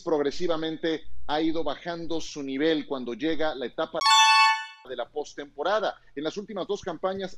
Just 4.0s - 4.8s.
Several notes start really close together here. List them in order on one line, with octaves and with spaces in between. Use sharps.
C#6 A5 F#6